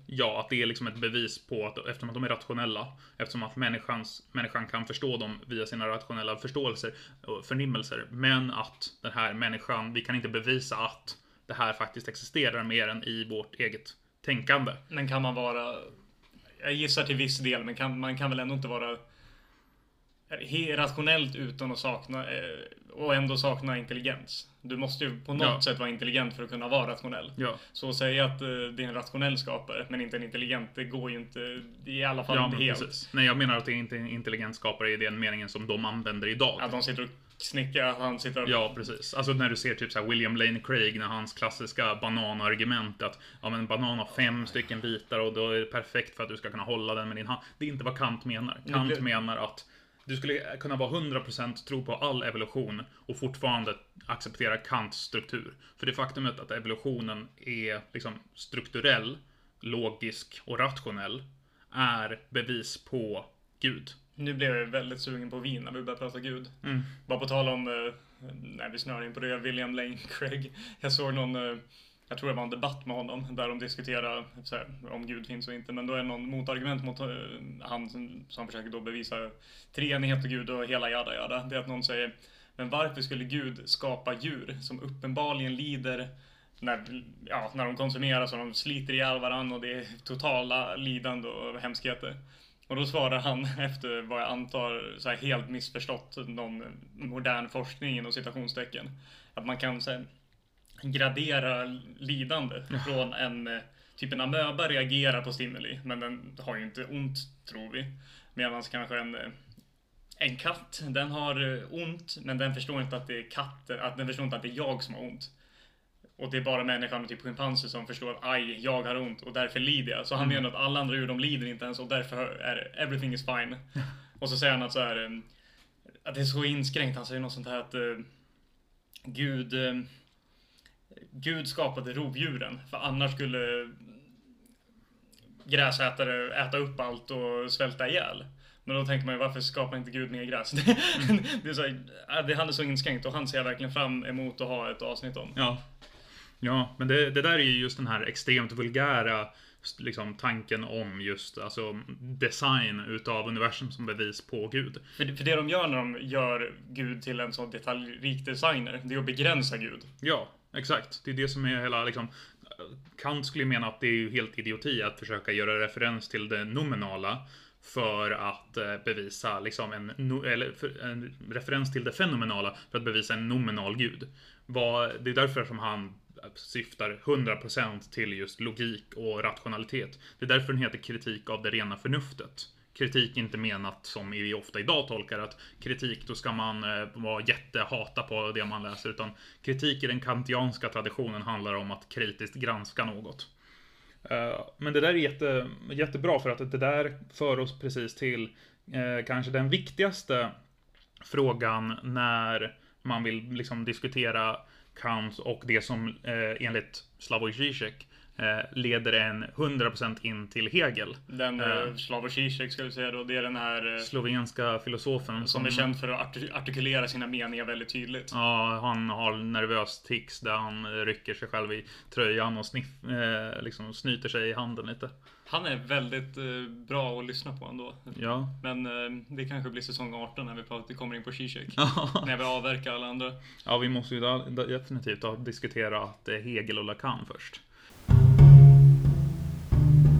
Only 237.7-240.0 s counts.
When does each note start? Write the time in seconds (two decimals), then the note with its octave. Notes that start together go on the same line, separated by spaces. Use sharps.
237.89 G#2 C3
238.18 C#3 F4
238.85 E2
239.52 B2 D3
239.85 D2 D#3